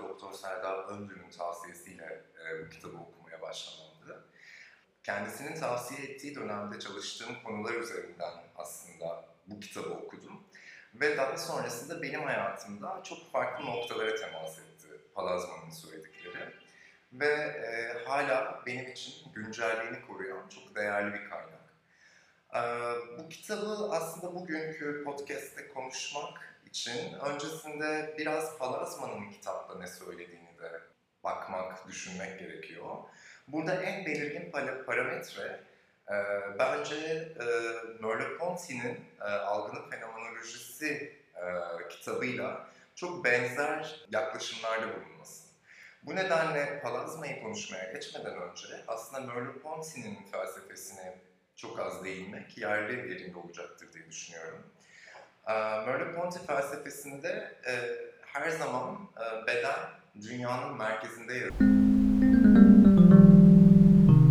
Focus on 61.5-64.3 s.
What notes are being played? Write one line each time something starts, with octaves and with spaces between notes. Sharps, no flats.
G#3 C4
C4
A#3
G#3
G3 A#3
G3
F3
D#3 G3
C3 D#3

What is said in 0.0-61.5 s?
Doktor Serdar Öndür'ün tavsiyesiyle bu kitabı okumaya başlamamdı kendisinin tavsiye ettiği dönemde çalıştığım konular üzerinden aslında bu kitabı okudum. Ve daha sonrasında benim hayatımda çok farklı noktalara temas etti Palazman'ın söyledikleri. Ve e, hala benim için güncelliğini koruyan çok değerli bir kaynak. E, bu kitabı aslında bugünkü podcast'te konuşmak için öncesinde biraz Palazman'ın kitapta ne söylediğini de bakmak, düşünmek gerekiyor. Burada en belirgin parametre e, bence e, Merleau-Ponty'nin e, Algının Fenomenolojisi e, kitabıyla çok benzer yaklaşımlarda bulunması. Bu nedenle Palazma'yı konuşmaya geçmeden önce aslında Merleau-Ponty'nin felsefesine çok az değinmek yerli yerinde olacaktır diye düşünüyorum. E, Merleau-Ponty felsefesinde e, her zaman e, beden dünyanın merkezinde yer